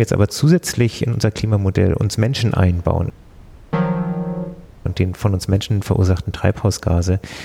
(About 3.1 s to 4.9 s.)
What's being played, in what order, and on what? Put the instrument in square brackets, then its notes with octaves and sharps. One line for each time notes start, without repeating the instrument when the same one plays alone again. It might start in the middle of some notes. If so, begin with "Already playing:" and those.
[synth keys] D#3 F3 F#3